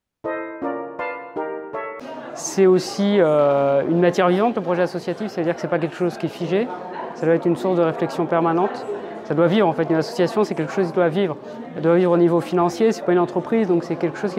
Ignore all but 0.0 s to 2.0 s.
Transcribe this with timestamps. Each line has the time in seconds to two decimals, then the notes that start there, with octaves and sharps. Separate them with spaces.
0.24 E4 A4 C5 D#5
0.62 C#4 F4 A#4 D5
0.99 B4 D5 F5 A5 C6
1.36 D#4 G4 A#4
1.73 A4 C#5 E5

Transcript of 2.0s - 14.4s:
C'est aussi euh, une matière vivante, le projet associatif, c'est-à-dire que ce n'est pas quelque chose qui est figé, ça doit être une source de réflexion permanente. Ça doit vivre en fait, une association c'est quelque chose qui doit vivre. Elle doit vivre au niveau financier, c'est pas une entreprise, donc c'est quelque chose qui